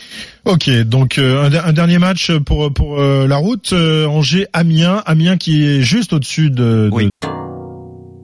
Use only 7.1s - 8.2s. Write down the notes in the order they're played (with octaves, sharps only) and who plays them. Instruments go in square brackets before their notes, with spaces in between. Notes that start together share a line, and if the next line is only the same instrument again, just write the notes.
[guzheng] F#2 B2 D#3 A#3 D5 F5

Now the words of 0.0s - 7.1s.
Ok, donc euh, un, un dernier match pour pour euh, la route euh, Angers Amiens Amiens qui est juste au-dessus de, de, Oui.